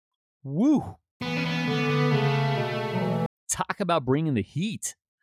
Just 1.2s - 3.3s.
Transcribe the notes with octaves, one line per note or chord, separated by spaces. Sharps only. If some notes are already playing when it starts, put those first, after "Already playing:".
E3 B3
C#4
B3
D3 B3
B3
C#3 A3
B2
F#3
E3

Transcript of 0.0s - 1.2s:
Woo!